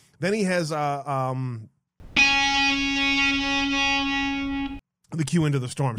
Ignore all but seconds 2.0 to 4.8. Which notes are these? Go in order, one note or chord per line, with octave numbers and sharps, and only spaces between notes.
C#4 G#5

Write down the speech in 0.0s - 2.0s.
Then he has uh, um,